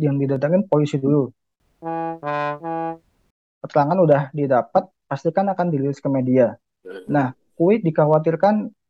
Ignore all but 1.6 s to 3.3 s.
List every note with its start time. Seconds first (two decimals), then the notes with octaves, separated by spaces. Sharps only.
1.84 E3
2.23 D3
2.62 E3